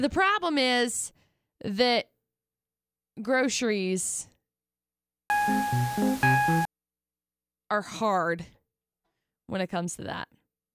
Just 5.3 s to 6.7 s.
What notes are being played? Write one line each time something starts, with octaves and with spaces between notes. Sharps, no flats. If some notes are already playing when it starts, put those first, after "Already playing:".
Already playing: G#5
G#3 C4
B2
G#3 C4
C3 G#5
E3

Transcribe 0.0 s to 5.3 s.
the problem is that groceries